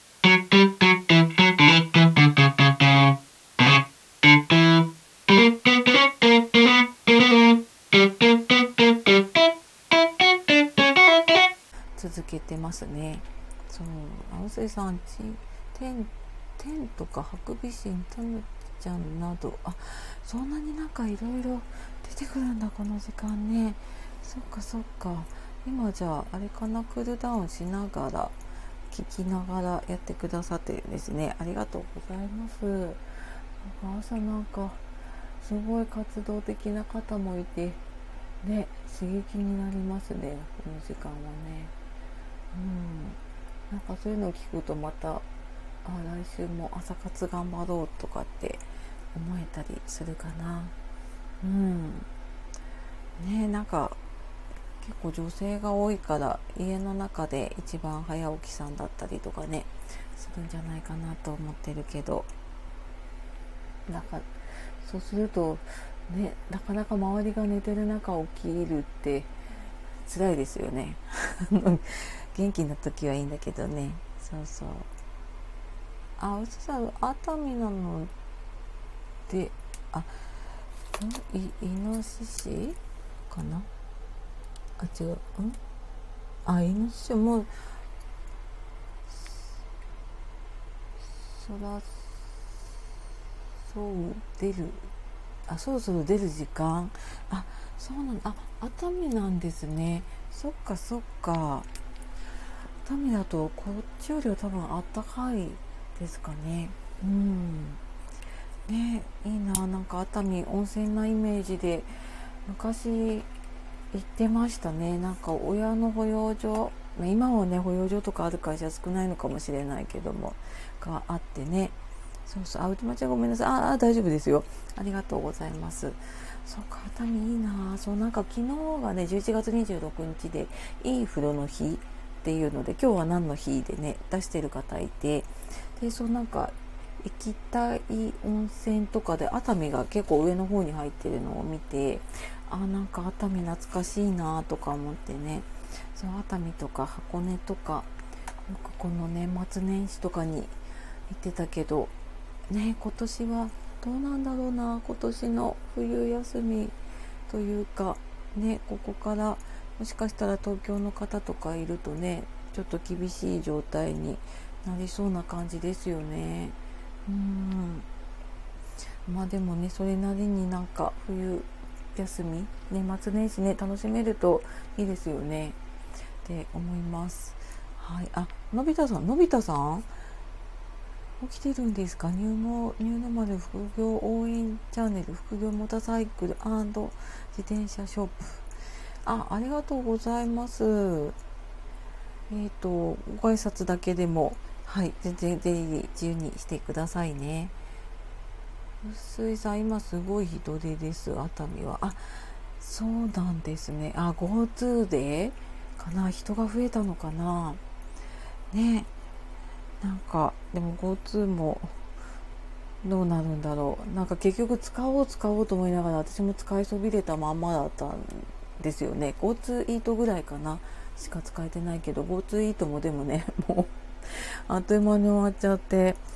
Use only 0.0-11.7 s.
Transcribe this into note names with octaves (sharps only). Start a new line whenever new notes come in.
F#3
G3
F#3
E3
F#3
D3
E3
E3
D3
C#3
C#3
C#3
B2
C#3
D3
E3
G3
A#3
B3
B3
C#4
A#3
A#3
B3
A#3
B3
A#3
G3
A#3
B3
A#3
G3
E4
E4
F#4
D4
C#4
F#4
E4
E4
F#4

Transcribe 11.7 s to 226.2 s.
続けてますね。そう、青水さんち、天、天とかハクビシン、タヌちゃんなど、あ、そんなになんかいろいろ出てくるんだ、この時間ね。そっかそっか。今じゃあ、あれかな、クールダウンしながら、聞きながらやってくださってるんですね。ありがとうございます。なんか朝なんか、すごい活動的な方もいてね刺激になりますねこの時間はね。うん。なんかそういうのを聞くとまたあ来週も朝活頑張ろうとかって思えたりするかな。うん。ねなんか結構女性が多いから家の中で一番早起きさんだったりとかねするんじゃないかなと思ってるけど。なんかそうするとねなかなか周りが寝てる中起きるって辛いですよね。元気な時はいいんだけどね。そうそう。あうちさ熱海なのであいイノシシ？かな？あ違う。ん？あイノシシもそらそう出る。あそろそろ出る時間？あそうなんあ熱海なんですね。そっかそっか。熱海だとこっちよりは多分あったかいですかね。うん。ねいいな。なんか熱海温泉なイメージで昔行ってましたね。なんか親の保養所今はね保養所とかある会社少ないのかもしれないけどもがあってね。そうそう、あ、うちまちゃんごめんなさい。ああ、大丈夫ですよ。ありがとうございます。そうか、熱海いいなそう、なんか昨日がね、11月26日で、いい風呂の日っていうので、今日は何の日でね、出してる方いて、で、そうなんか、行きたい温泉とかで熱海が結構上の方に入ってるのを見てあなんか熱海懐かしいなとか思ってねそう熱海とか箱根とかよくこの年末年始とかに行ってたけどね今年はどうなんだろうな今年の冬休みというかねここからもしかしたら東京の方とかいるとねちょっと厳しい状態になりそうな感じですよね。うん。まあでもねそれなりになんか冬休み年末年始ね楽しめるといいですよね。って思います。はい。あのび太さんのび太さん？起きてるんですか？ニューモニューノマル副業応援チャンネル副業モーターサイクル自転車ショップ。あありがとうございます。えっ、ー、とご挨拶だけでもはい全然出入り自由にしてくださいね。薄井さん今すごい人出です熱海は。あそうなんですね。あ GoTo で かな？人が増えたのかな？ね。なんかでも GoTo も どうなるんだろう。なんか結局使おう使おうと思いながら私も使いそびれたまんまだったんですよね。GoTo イートぐらいかな。しか使えてないけど GoTo イートもでもね もう あっという間に終わっちゃって